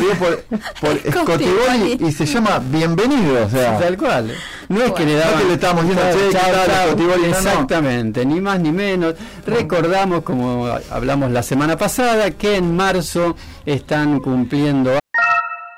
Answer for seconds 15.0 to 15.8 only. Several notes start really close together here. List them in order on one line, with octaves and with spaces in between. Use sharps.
A#5 F5 E6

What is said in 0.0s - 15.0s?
rió por, por y se llama bienvenido, o sea. Tal cual. No es que le No daban que le estábamos diciendo, "Che, ¿qué chao, tal, chao". Scotiboli? No, no. Exactamente, ni más ni menos. Recordamos, como hablamos la semana pasada, que en marzo están cumpliendo